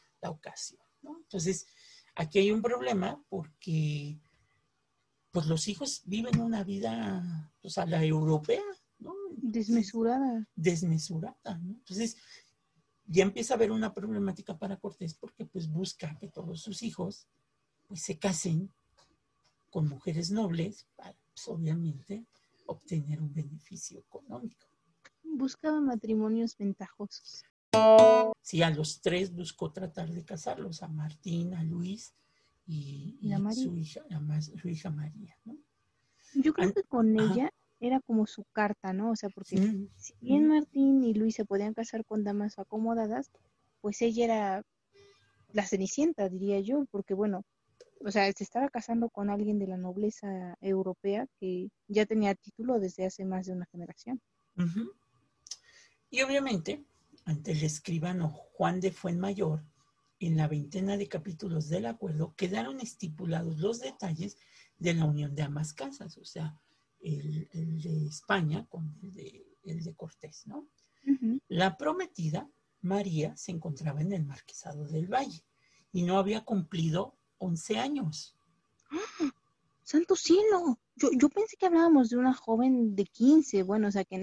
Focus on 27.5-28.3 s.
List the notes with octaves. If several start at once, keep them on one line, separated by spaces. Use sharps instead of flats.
A3
B3